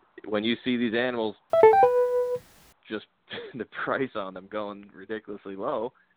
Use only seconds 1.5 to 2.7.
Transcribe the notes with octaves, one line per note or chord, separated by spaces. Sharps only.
E5
A4
G5
B4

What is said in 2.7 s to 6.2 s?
just the price on them going ridiculously low,